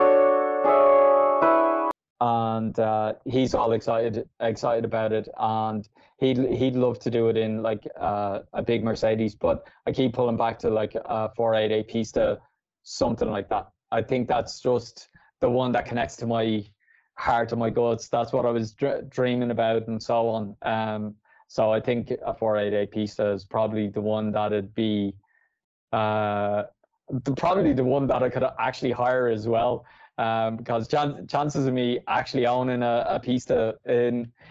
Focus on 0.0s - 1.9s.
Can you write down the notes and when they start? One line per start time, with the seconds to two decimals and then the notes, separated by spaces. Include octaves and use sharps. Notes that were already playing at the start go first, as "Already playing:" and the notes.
Already playing: D4 F#4 A4 C#5
0.64 D4 G#4 C#5 E5
1.41 E4 B4 E5